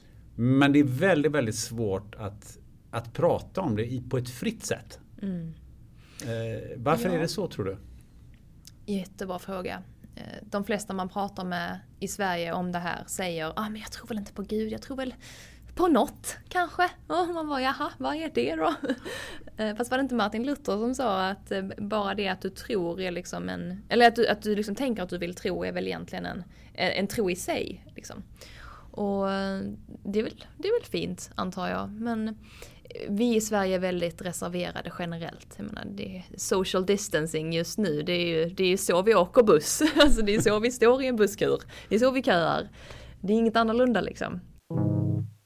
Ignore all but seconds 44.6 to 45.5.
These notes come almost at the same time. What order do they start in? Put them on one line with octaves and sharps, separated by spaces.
E3 C3 G#2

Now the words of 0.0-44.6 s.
men det är väldigt, väldigt svårt att, att prata om det på ett fritt sätt. Mm. Uh, varför ja. är det så tror du? Jättebra fråga. Eh, de flesta man pratar med i Sverige om det här säger ah, men jag tror väl inte på Gud, jag tror väl på något kanske. Och man bara jaha, vad är det då? Eh, fast var det inte Martin Luther som sa att bara det att du tror är liksom en, eller att du, att du liksom tänker att du vill tro är väl egentligen en, en tro i sig. Liksom. Och det är, väl, det är väl fint antar jag. Men vi i Sverige är väldigt reserverade generellt. Jag menar, det är social distancing just nu. Det är ju det är så vi åker buss. Alltså det är så vi står i en busskur. Det är så vi köar. Det är inget annorlunda liksom.